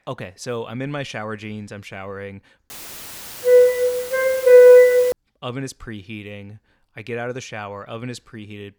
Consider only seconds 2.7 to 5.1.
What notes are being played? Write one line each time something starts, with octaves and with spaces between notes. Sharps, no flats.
B4
C5
B4